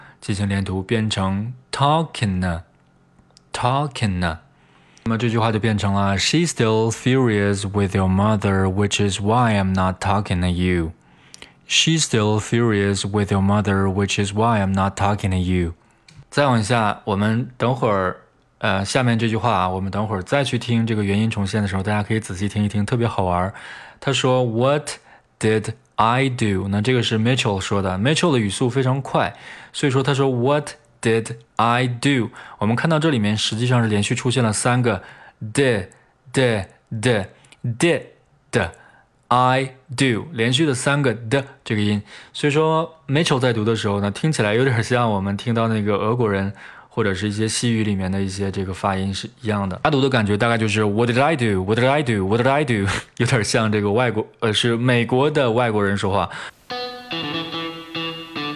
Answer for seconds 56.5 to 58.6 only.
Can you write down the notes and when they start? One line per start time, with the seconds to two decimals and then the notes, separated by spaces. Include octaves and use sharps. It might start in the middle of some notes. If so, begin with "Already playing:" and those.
56.71 B3
57.12 E3
57.23 D3
57.34 E3
57.54 E3
57.96 E3
58.37 D3